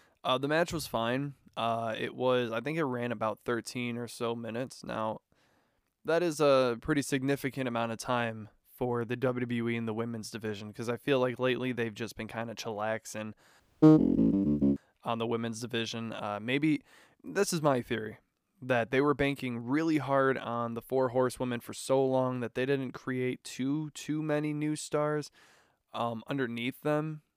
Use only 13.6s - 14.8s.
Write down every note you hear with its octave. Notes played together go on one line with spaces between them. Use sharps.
D#3
F1
A1
G2
D2
C#2